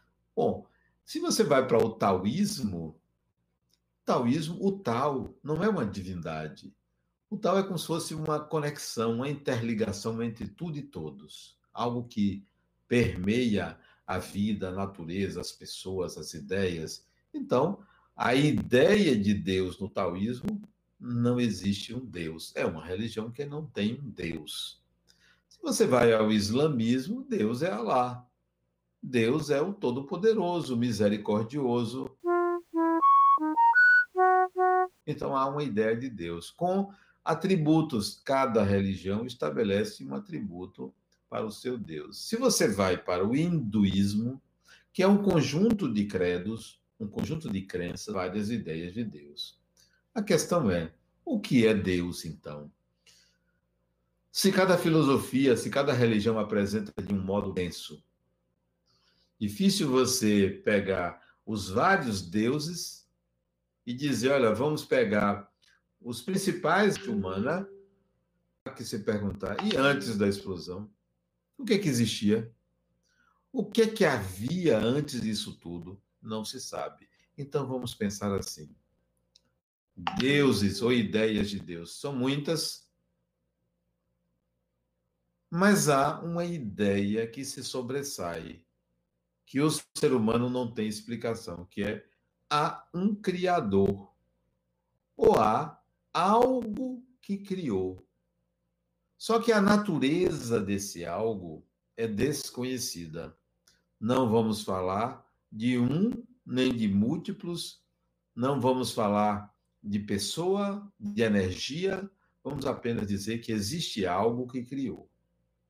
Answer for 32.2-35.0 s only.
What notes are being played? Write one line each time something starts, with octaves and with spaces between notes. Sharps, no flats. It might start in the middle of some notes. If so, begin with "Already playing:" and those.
F4
E4
C#6
D#4
A#5
F#6
F#4
F#4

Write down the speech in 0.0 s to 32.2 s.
Bom, se você vai para o taoísmo, taoísmo, o Tao não é uma divindade. O Tao é como se fosse uma conexão, uma interligação entre tudo e todos. Algo que permeia a vida, a natureza, as pessoas, as ideias. Então, a ideia de Deus no taoísmo não existe um Deus. É uma religião que não tem um Deus. Se você vai ao islamismo, Deus é Alá. Deus é o Todo-Poderoso, misericordioso.